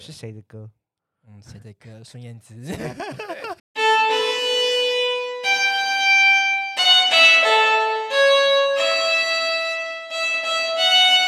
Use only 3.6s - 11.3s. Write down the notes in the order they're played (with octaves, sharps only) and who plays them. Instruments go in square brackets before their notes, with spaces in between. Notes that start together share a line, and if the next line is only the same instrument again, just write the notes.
[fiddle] A4
B4
G5
F#5
E5
A4
C#5
E5
E5
E5
F#5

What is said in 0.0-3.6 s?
是谁的歌？嗯，谁的歌？孙燕姿。